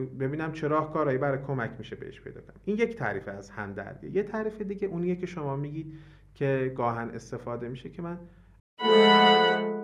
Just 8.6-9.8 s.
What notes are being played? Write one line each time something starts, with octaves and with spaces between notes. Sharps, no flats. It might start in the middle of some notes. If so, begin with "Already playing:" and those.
F3 G#3 A3 A4 F#5 B5